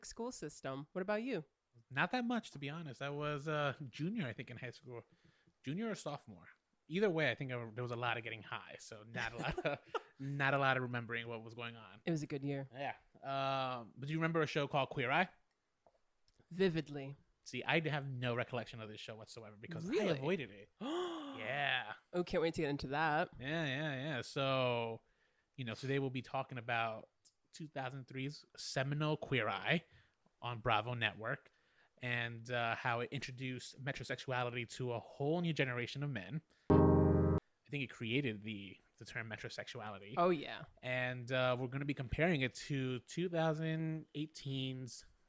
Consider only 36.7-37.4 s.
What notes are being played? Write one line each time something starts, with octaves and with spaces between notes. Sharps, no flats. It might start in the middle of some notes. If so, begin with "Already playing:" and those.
Already playing: F2 C3 D#3 G#3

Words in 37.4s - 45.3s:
I think it created the, the term metrosexuality. Oh yeah. And uh, we're going to be comparing it to 2018's